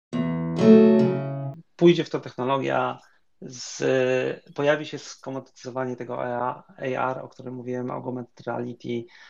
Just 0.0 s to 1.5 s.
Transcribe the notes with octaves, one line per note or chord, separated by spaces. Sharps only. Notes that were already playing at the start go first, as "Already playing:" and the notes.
E2
C#3 F#3 A3
C#3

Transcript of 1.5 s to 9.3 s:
pójdzie w to technologia, z, pojawi się skomodytyzowanie tego AR, o którym mówiłem, augmented reality,